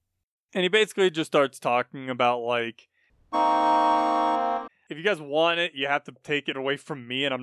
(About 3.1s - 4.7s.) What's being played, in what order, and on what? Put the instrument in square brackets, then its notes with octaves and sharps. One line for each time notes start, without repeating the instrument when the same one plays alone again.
[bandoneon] A#3 C4 [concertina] D#4 C#6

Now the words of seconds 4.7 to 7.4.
if you guys want it, you have to take it away from me, and I'm